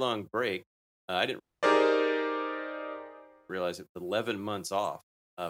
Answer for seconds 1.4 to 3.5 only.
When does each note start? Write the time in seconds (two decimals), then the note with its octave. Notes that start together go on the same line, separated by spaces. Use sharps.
1.63 D#4 G4 G#4 A#4 C5 D5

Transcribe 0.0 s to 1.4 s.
long break. Uh, I didn't